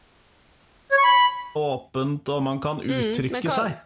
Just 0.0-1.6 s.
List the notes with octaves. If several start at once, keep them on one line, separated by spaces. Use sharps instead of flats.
C#5
C#6
B5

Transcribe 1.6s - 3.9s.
og åpent, og man kan uttrykke men hva, seg.